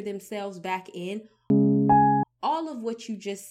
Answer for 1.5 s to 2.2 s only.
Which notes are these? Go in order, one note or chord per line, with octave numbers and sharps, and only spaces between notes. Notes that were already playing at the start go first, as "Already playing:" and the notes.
Already playing: C#3 G#3
G#5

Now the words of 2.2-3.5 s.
all of what you just